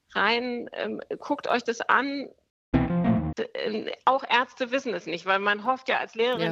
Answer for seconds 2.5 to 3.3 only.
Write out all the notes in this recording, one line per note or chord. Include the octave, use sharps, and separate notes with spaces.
C2 B2 E3 C4
F3
A#2 F3 A3 A#3
D#2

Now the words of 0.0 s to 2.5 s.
rein, ähm, guckt euch das an.